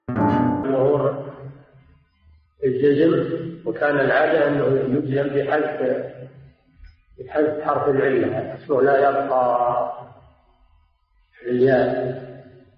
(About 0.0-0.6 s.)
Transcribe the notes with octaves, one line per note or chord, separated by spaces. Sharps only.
B2
F#2 A2 F3 G#3 D4
B2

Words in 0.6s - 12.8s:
ظهور الجزم وكان العادة أنه يجزم بحذف بحذف حرف العلة اسمه لا يبقى بالياء